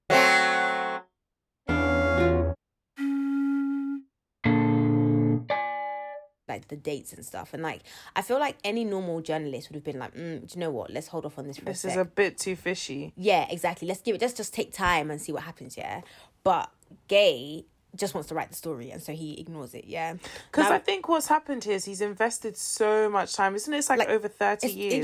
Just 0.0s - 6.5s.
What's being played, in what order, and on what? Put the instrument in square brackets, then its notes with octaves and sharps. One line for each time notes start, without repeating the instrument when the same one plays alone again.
[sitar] F#3 A3 C4
[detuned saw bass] E2 [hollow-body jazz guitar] B3 D4 [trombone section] C#4 [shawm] F5
[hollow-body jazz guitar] F4 F#4
[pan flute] C#4
[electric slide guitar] A#2 D3 A#3 D4 G#4 A4
D5 G#5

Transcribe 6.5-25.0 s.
like the dates and stuff. And like, I feel like any normal journalist would have been like, mm, do you know what? Let's hold off on this This is a bit too fishy. Yeah, exactly. Let's give it. Let's just take time and see what happens. Yeah, but Gay just wants to write the story, and so he ignores it. Yeah, Because I think what's happened here is he's invested so much time. Isn't it? It's like, Like, over 30 it's- years.